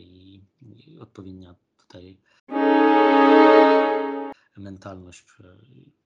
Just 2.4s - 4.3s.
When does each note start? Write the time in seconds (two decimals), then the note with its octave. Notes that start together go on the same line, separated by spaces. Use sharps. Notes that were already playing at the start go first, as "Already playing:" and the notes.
2.55 C#4 D#4 G#4 A4